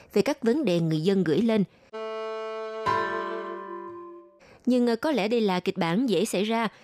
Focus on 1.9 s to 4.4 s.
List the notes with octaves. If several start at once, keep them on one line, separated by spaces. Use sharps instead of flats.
A3
G3 F4 B5 C6